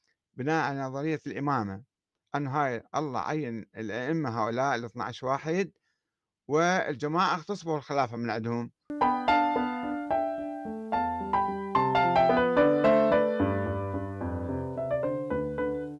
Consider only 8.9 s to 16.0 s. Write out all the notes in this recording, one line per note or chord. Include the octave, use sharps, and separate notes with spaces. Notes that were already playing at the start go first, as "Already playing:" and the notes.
Already playing: D4
B3 G5 B5
D4 F5 A5
B3
D4
D4 E5 G5
D4
A3
E2 F5 A5
G3
G5 B5
G3
C3 A5 C6
F5 A5
F3
E5 G5
B3
B4
D3 B4 D5
A3 C5 E5
A3 B4 D5
G2
G2
G2
F2
C3
C3 E5
D5
D3 C5
D2 B4
D3 B4